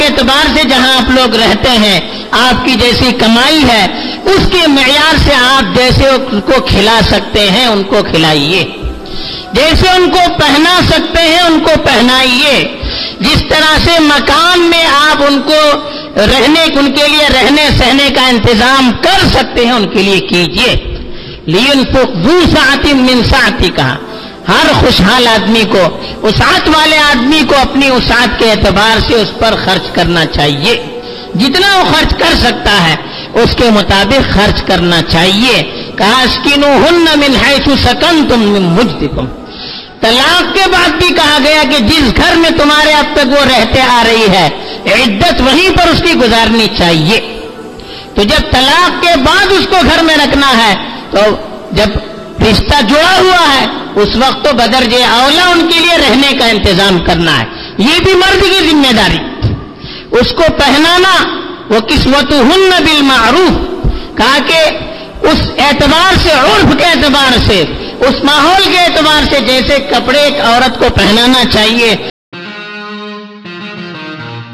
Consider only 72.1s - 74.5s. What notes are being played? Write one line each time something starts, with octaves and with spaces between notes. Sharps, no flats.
F3
G#3
F3
G#3
F3
D#3
A#2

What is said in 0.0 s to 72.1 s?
اعتبار سے جہاں آپ لوگ رہتے ہیں، آپ کی جیسی کمائی ہے، اس کے معیار سے آپ جیسے ان کو کھلا سکتے ہیں، ان کو کھلائیے۔ جیسے ان کو پہنا سکتے ہیں، ان کو پہنائیے۔ جس طرح سے مکان میں آپ ان کو رہنے، ان کے لیے رہنے، سہنے کا انتظام کر سکتے ہیں، ان کے لیے کیجیے۔ لیکن ساتھی من ساتھی کہا ہر خوشحال آدمی کو اسات والے آدمی کو اپنی اسات کے اعتبار سے اس پر خرچ کرنا چاہیے۔ جتنا وہ خرچ کر سکتا ہے، اس کے مطابق خرچ کرنا چاہیے۔ کاسکین ہن من حیث سکن تم مجھ طلاق کے بعد بھی کہا گیا کہ جس گھر میں تمہارے اب تک وہ رہتے آ رہی ہے، عدت وہیں پر اس کی گزارنی چاہیے۔ تو جب طلاق کے بعد اس کو گھر میں رکھنا ہے، تو جب رشتہ جڑا ہوا ہے، اس وقت تو بدرج اولا ان کے لیے رہنے کا انتظام کرنا ہے۔ یہ بھی مرد کی ذمہ داری۔ اس کو پہنانا وہ قسمت ہن بالمعروف۔ کہا کہ اس اعتبار سے، عرف کے اعتبار سے، اس ماحول کے اعتبار سے جیسے کپڑے ایک عورت کو پہنانا چاہیے،